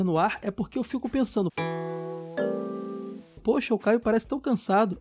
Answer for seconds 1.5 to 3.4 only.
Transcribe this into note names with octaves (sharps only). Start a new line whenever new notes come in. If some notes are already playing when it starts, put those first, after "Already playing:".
E3 F#4 D7
G3 A3 C4 G4 A#4 B4 D5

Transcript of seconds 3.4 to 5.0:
poxa, o Caio parece tão cansado,